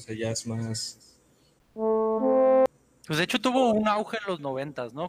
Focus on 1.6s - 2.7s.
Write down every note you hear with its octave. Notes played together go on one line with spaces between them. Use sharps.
A3
C4